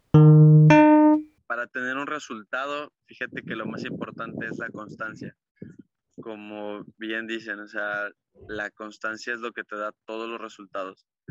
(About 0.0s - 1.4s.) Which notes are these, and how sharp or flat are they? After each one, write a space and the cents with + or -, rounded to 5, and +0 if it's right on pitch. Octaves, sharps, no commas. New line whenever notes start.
D#3 -25
D#4 -40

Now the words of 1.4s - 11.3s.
Para tener un resultado, fíjate que lo más importante es la constancia. Como bien dicen, o sea, la constancia es lo que te da todos los resultados.